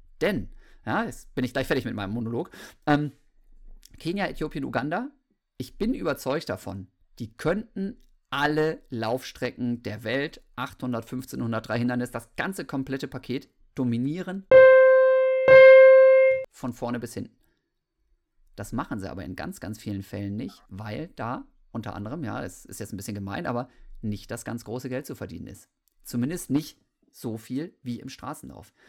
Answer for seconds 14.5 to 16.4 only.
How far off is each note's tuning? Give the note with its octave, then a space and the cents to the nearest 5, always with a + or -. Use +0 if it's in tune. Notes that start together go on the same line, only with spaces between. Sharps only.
C5 -5
C5 +10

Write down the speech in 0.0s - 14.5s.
Denn, ja, jetzt bin ich gleich fertig mit meinem Monolog. Ähm, Kenia, Äthiopien, Uganda, ich bin überzeugt davon, die könnten alle Laufstrecken der Welt, 800, 1500, 3 Hindernis, das ganze komplette Paket dominieren